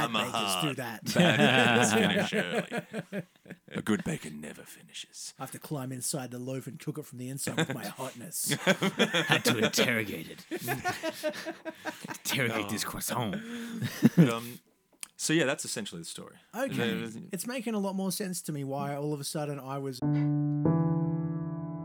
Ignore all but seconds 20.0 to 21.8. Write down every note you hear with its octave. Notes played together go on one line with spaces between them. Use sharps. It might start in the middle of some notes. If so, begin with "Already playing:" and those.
D3
E3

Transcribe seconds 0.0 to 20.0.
I'm a bakers hard do that. bad bakers finish early. A good baker never finishes. I have to climb inside the loaf and cook it from the inside with my hotness. Had to interrogate it. Interrogate this croissant. But, um, so yeah, that's essentially the story. Okay, it's making a lot more sense to me why all of a sudden I was